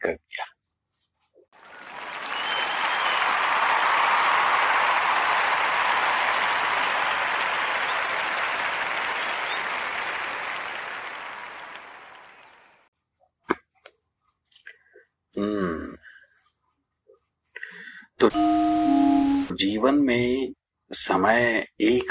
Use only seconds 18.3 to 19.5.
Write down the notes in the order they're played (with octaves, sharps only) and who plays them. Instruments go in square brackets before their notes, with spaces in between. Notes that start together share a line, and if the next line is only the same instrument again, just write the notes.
[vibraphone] D#4 F5
[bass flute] C#4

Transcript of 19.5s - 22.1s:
जीवन में समय एक